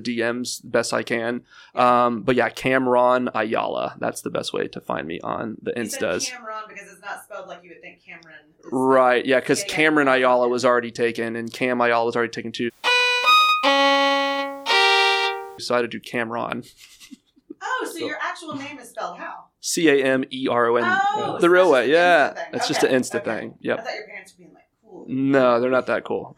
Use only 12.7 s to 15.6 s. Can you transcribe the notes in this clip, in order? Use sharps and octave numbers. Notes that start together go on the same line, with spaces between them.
B4
D#6
C#4
G4 A#4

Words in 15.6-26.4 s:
So I had to do Cameron. Oh, so your actual name is spelled how? C A M E R O N. Oh, The so real way. Yeah. It's just an instant okay. thing. I Yep. thought your parents were being like, cool. No, they're not that cool.